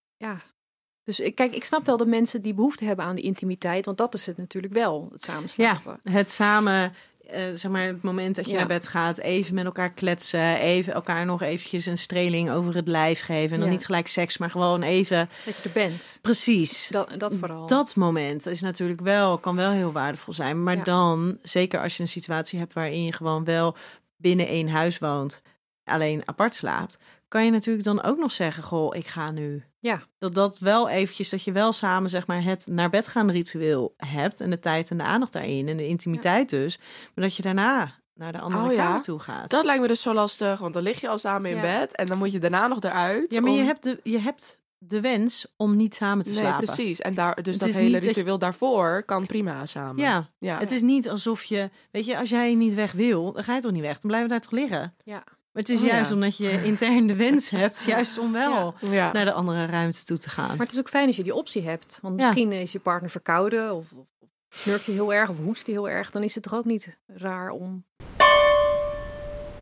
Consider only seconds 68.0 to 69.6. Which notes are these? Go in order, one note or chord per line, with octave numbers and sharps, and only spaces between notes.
D5 C6 C#6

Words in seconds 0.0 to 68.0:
ja, dus ik- kijk, ik snap wel dat mensen die behoefte hebben aan die intimiteit, want dat is het natuurlijk wel, het samen Ja, slapen. het samen eh, zeg maar, het moment dat je Ja. naar bed gaat, even met elkaar kletsen, even elkaar nog eventjes een streling over het lijf geven. En dan Ja. niet gelijk seks, maar gewoon even. Dat je er bent. Precies. Dat, dat vooral. Dat moment is natuurlijk wel, kan wel heel waardevol zijn. Maar Ja. dan, zeker als je een situatie hebt waarin je gewoon wel binnen één huis woont, alleen apart slaapt, kan je natuurlijk dan ook nog zeggen: Goh, ik ga nu. Ja. Dat dat wel eventjes, dat je wel samen zeg maar het naar bed gaan ritueel hebt en de tijd en de aandacht daarin en de intimiteit dus, maar dat je daarna naar de andere Oh ja, kamer toe gaat. Dat lijkt me dus zo lastig, want dan lig je al samen in Ja. bed en dan moet je daarna nog eruit. ja, maar je hebt de, je hebt de wens om niet samen te Nee, slapen. precies. En daar, dus Het dat hele dat je- ritueel daarvoor kan prima samen. Ja, ja. Het is niet alsof je, weet je, als jij niet weg wil, dan ga je toch niet weg. Dan blijven we daar toch liggen. Ja. Maar het is Oh, juist ja. omdat je intern de wens hebt, juist om wel ja. naar de andere ruimte toe te gaan. Maar het is ook fijn als je die optie hebt. Want Ja. misschien is je partner verkouden of, of, of snurkt hij heel erg of hoest hij heel erg. Dan is het toch ook niet raar om...